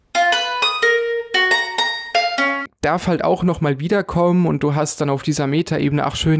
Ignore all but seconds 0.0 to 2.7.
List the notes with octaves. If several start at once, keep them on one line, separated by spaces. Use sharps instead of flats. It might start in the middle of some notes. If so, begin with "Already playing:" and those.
F4
B4
D#6
A#4
F#4
A#5
A#5
F5
C#4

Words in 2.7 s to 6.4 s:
darf halt auch noch mal wiederkommen und du hast dann auf dieser Metaebene, ach schön,